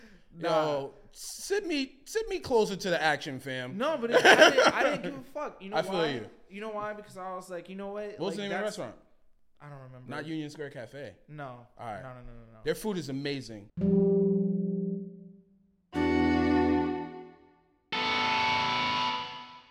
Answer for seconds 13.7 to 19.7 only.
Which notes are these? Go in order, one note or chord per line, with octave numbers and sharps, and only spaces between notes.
F3 G3
E2 D4 F#4
B3 A4